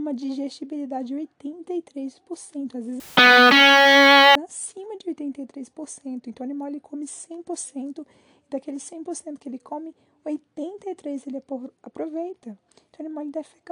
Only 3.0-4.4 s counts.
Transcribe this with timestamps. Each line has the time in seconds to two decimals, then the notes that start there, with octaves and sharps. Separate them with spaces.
3.18 B3
3.51 C#4